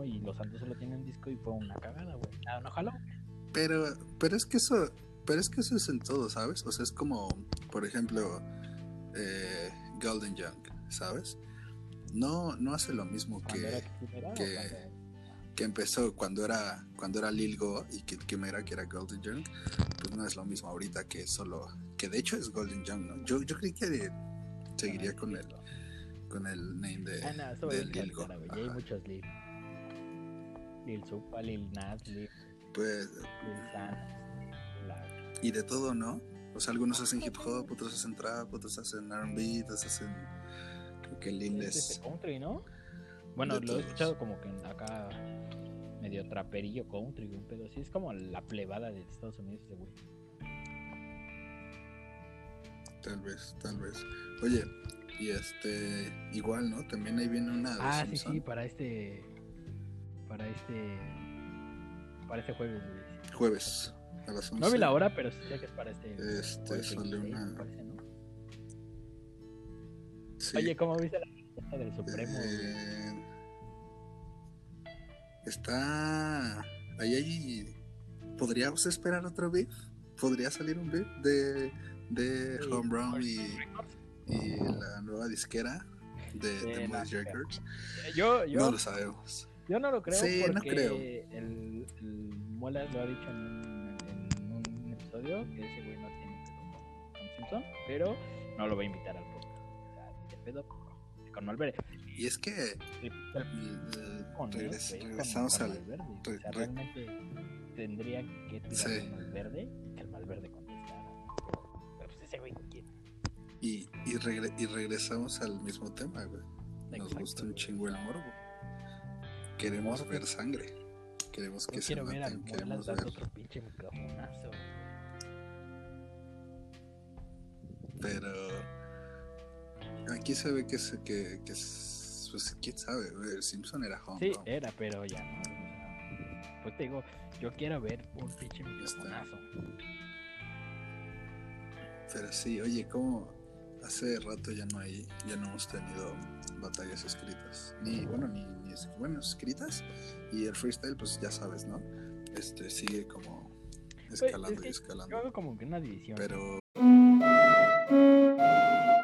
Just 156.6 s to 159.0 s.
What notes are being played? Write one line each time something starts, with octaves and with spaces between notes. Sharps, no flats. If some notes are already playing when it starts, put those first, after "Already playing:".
B3
E5
C#4
F5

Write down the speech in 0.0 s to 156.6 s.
y Los Santos solo tienen un disco y fue una cagada, güey. Nada, no jaló. Pero, pero es que eso, pero es que eso es en todo, ¿sabes? O sea, es como, por ejemplo, eh, Golden Young, ¿sabes? No, no hace lo mismo que, que empezó cuando era, cuando era Lil Go y que, que era que era Golden Young, pues no es lo mismo ahorita que solo, que de hecho es Golden Young, ¿no? Yo, yo creí que seguiría con el, con el name de, Ah, no, de Lil Go. Ya hay muchos Lil. Lil Supa, Lil Nas, Lil, Pues, Lil San, la- y de todo, ¿no? O sea, algunos hacen hip hop, otros hacen trap, otros hacen R&B, otros hacen, creo que Lil es es... este country, ¿no? Bueno, lo he todos. escuchado como que acá medio traperillo country, un pedo así. Es como la plebada de Estados Unidos, ese güey. Tal vez, tal vez. Oye, y este, igual, ¿no? También ahí viene una de Ah, sí, Simpson. sí, para este. Para este. Para este jueves, güey. Jueves a las 11. No vi la hora, pero sí sé que es para este. Este, jueves sale 26, me una... parece, ¿no? Sí. Oye, ¿cómo viste la del Supremo, güey? Eh, está... Ahí, ahí... ¿Podríamos esperar otro beef? ¿Podría salir un beef de, de Sí, Home Run y, la nueva disquera de, Sí, de no. Records? Yo, yo, No lo sabemos. Yo no lo creo Sí, porque no creo. El, el Muelas lo ha dicho en un, en un episodio que ese güey no tiene pedo con, con Simpson, pero no lo va a invitar al podcast. O sea, ni de pedo con, Malverde. Y es que... El- el- con él, regres- güey, con- regresamos con al... Malverde. O sea, realmente tendría que tirar Sí. el Malverde y que el Malverde contestara. Pero, pero pues ese güey quién. Y, y, regre- y regresamos al mismo tema, güey. Nos Exacto, gusta un chingo el morbo. Queremos ver sangre. Queremos que Yo se ver maten. Queremos ver. otro pinche microfonazo. Pero aquí se ve que es que, que es- pues quién sabe, el Simpson era home Sí, run. era, pero ya no. Pues te digo, yo quiero ver un pinche microfonazo. Pero sí, oye, como hace rato ya no hay, ya no hemos tenido batallas escritas. Ni, bueno, ni, ni bueno, escritas. Y el freestyle, pues ya sabes, ¿no? Este sigue como escalando es que y escalando. Yo hago como que una división. Pero